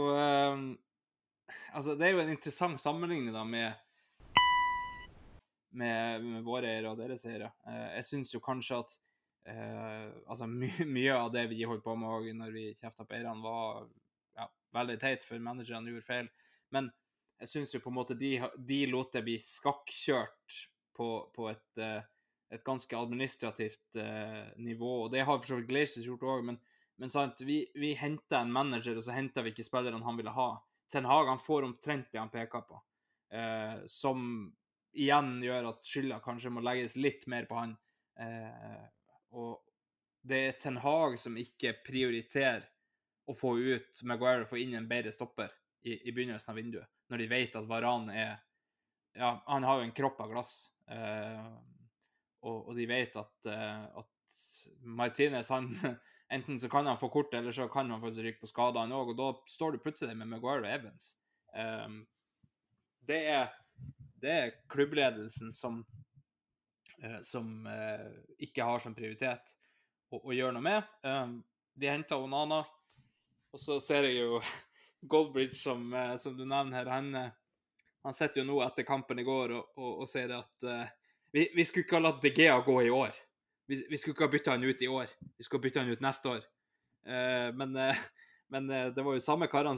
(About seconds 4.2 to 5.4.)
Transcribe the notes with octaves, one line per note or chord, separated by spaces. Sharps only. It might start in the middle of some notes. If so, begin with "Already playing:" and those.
B5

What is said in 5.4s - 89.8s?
med, med våre eiere og deres eiere. Uh, jeg syns jo kanskje at uh, altså my, mye av det vi holdt på med når vi kjefta på eierne, var ja, veldig teit, for managerne gjorde feil. Men jeg syns jo på en måte de, de lot det bli skakkjørt på, på et, eh, et, ganske administrativt uh, nivå. Og det har for så vidt Glazers gjort òg, men, men sant, vi, vi henta en manager, og så henta vi ikke spillerne han ville ha. Ten Hag han får omtrent det han peker på, uh, som igjen gjør at skylda kanskje må legges litt mer på han. Uh, og det er Ten Hag som ikke prioriterer å få ut Maguire og få inn en bedre stopper i, i, begynnelsen av vinduet, når de vet at Varan er Ja, han har jo en kropp av glass, eh, og, og, de vet at, eh, at Martinez han Enten så kan han få kort, eller så kan han faktisk ryke på skade, han òg, og da står du plutselig med Maguire og Evans. Eh, det, er, det er klubbledelsen som, som eh, ikke har som prioritet å, å gjøre noe med. Um, de henta Onana, og så ser jeg jo Goldbridge, som, uh, som du nevner her. Han, uh, han sitter jo nå etter kampen i går og, og, og sier at uh, vi, vi, skulle ikke ha latt De Gea gå i år. Vi, vi, skulle ikke ha bytta han ut i år. Vi skulle ha bytta han ut neste år. men, men det var jo samme karene